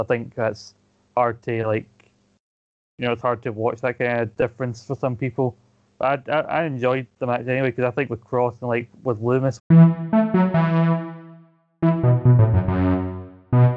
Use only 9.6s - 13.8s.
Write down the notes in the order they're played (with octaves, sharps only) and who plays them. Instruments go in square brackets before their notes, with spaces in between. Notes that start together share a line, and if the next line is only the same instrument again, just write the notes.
[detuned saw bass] E3
A3
F#3
E3
E3
B2
B2
A2
F#2
F#2
B2